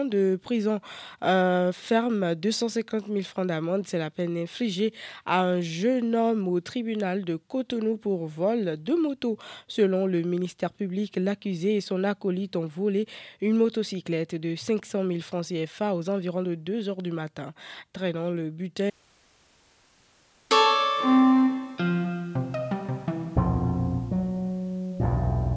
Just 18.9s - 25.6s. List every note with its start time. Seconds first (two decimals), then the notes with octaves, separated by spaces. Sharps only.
20.51 A4 C#5 D5
21.00 C4
21.79 F3
22.35 C3
22.54 D#5
22.71 G3
22.89 C3
23.08 E3
23.36 A#1 F2 B2 F3
24.11 F#3
25.00 B1 E2 G2 A#2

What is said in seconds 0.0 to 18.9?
de prison euh, ferme, 250 000 francs d'amende. C'est la peine infligée à un jeune homme au tribunal de Cotonou pour vol de moto. Selon le ministère public, l'accusé et son acolyte ont volé une motocyclette de 500 000 francs CFA aux environs de 2 heures du matin. Traînant le butin,